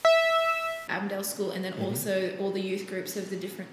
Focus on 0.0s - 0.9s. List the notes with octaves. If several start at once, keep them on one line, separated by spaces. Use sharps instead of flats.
E5